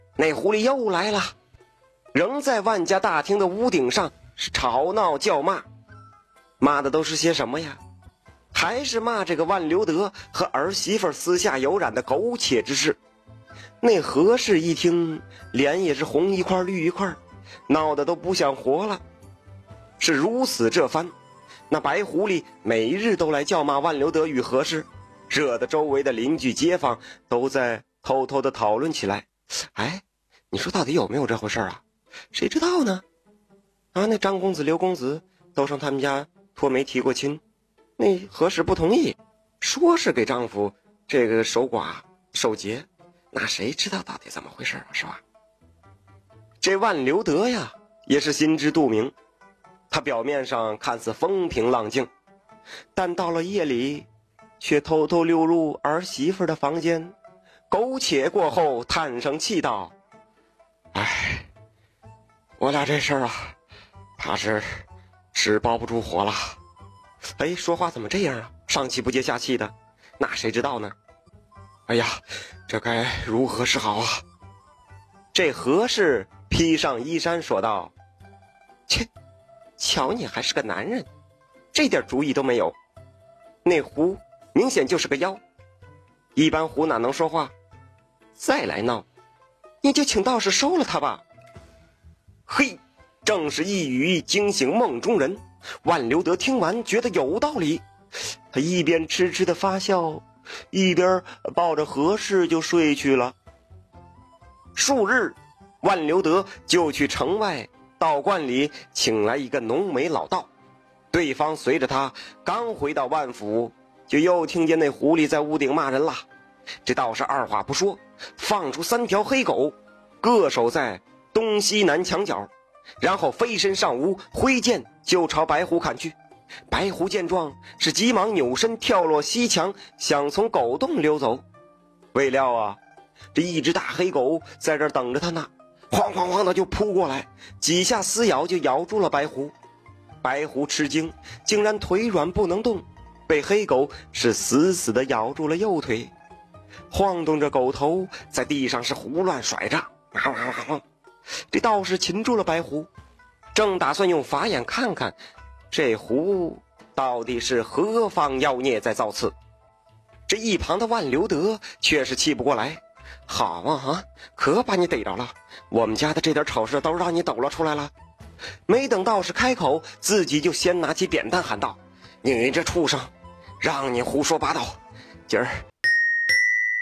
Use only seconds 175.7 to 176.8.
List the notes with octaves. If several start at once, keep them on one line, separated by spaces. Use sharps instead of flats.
A#6
B6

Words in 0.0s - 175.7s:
那狐狸又来了，仍在万家大厅的屋顶上吵闹叫骂，骂的都是些什么呀？还是骂这个万留德和儿媳妇私下有染的苟且之事。那何氏一听，脸也是红一块绿一块，闹得都不想活了。是如此这番，那白狐狸每日都来叫骂万留德与何氏，惹得周围的邻居街坊都在偷偷的讨论起来。哎。你说到底有没有这回事啊？谁知道呢？啊，那张公子、刘公子都上他们家托媒提过亲，那何氏不同意，说是给丈夫这个守寡守节，那谁知道到底怎么回事啊？是吧？这万留德呀，也是心知肚明，他表面上看似风平浪静，但到了夜里，却偷偷溜入儿媳妇的房间，苟且过后，叹声气道。哎，我俩这事儿啊，怕是纸包不住火了。哎，说话怎么这样啊？上气不接下气的，那谁知道呢？哎呀，这该如何是好啊？这何氏披上衣衫说道：“切，瞧你还是个男人，这点主意都没有。那狐明显就是个妖，一般狐哪能说话？再来闹！”你就请道士收了他吧。嘿，正是一语惊醒梦中人。万留德听完，觉得有道理，他一边痴痴的发笑，一边抱着何氏就睡去了。数日，万留德就去城外道观里请来一个浓眉老道，对方随着他刚回到万府，就又听见那狐狸在屋顶骂人了。这道士二话不说。放出三条黑狗，各守在东西南墙角，然后飞身上屋，挥剑就朝白狐砍去。白狐见状，是急忙扭身跳落西墙，想从狗洞溜走。未料啊，这一只大黑狗在这等着他呢，哐哐哐的就扑过来，几下撕咬就咬住了白狐。白狐吃惊，竟然腿软不能动，被黑狗是死死的咬住了右腿。晃动着狗头，在地上是胡乱甩着，这道士擒住了白狐，正打算用法眼看看这狐到底是何方妖孽在造次。这一旁的万留德却是气不过来，好啊，可把你逮着了！我们家的这点丑事都让你抖了出来了。没等道士开口，自己就先拿起扁担喊道：“你这畜生，让你胡说八道！今儿